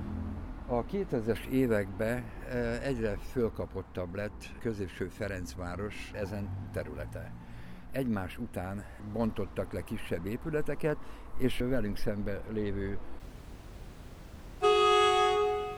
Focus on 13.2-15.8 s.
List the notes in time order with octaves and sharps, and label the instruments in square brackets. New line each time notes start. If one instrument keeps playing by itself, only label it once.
[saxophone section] F#4 G#4